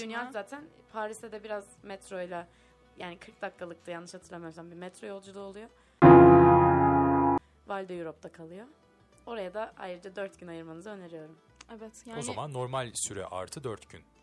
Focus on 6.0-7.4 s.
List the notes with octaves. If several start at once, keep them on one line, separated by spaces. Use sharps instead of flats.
F2 C#3 E3 F4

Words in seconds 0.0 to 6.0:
bir dünya zaten. Paris'te de biraz metroyla yani 40 dakikalıktı yanlış hatırlamıyorsam bir metro yolculuğu oluyor.